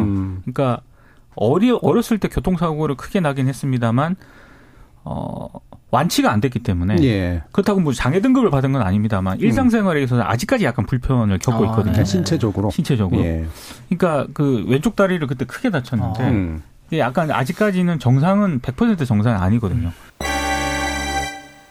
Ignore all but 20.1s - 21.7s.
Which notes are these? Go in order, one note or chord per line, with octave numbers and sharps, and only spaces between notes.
C#2 D4 C#5 G5 B6